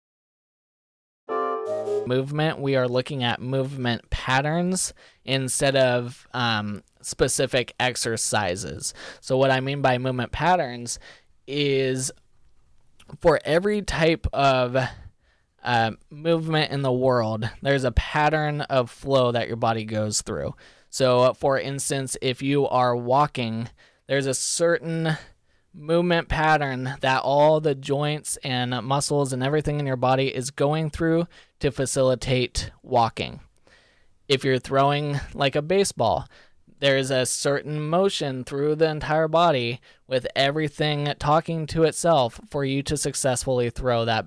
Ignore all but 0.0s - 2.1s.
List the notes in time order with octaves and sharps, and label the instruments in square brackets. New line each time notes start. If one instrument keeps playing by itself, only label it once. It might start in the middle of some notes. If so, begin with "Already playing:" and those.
[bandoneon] C4 F4 D5 [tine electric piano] G4 A4
[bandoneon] A2 [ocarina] D#5
[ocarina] G#4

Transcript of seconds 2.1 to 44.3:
movement, we are looking at movement patterns instead of um, specific exercises. So, what I mean by movement patterns is for every type of uh, movement in the world, there's a pattern of flow that your body goes through. So, for instance, if you are walking, there's a certain movement pattern that all the joints and muscles and everything in your body is going through to facilitate walking. If you're throwing like a baseball, there's a certain motion through the entire body with everything talking to itself for you to successfully throw that